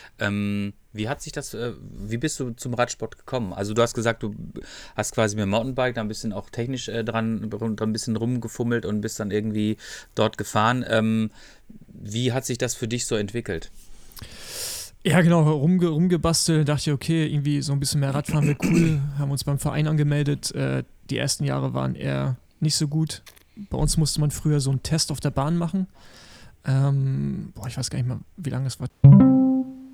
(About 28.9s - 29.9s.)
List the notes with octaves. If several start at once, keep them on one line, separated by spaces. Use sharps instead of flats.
C#3
G3
C4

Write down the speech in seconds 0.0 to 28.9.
Ähm, wie hat sich das, äh, wie bist du zum Radsport gekommen? Also du hast gesagt, du hast quasi mit dem Mountainbike da ein bisschen auch technisch äh, dran, dran ein bisschen rumgefummelt und bist dann irgendwie dort gefahren. Ähm, wie hat sich das für dich so entwickelt? Ja, genau, rumge rumgebastelt, dachte ich, okay, irgendwie so ein bisschen mehr Radfahren wäre cool, haben uns beim Verein angemeldet. Äh, die ersten Jahre waren eher nicht so gut. Bei uns musste man früher so einen Test auf der Bahn machen. Ähm, boah, ich weiß gar nicht mal, wie lange es war.